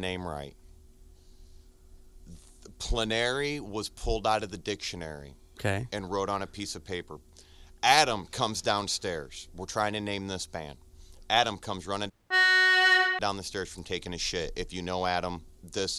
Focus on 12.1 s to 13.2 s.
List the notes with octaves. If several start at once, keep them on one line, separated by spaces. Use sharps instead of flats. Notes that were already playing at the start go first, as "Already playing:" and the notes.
F#4